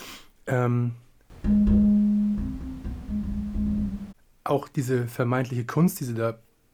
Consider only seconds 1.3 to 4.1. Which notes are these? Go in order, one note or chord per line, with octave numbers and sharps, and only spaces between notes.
G#3
G#3
C4
C4
B3
G#3
G3
G#3
G#3
F3
G3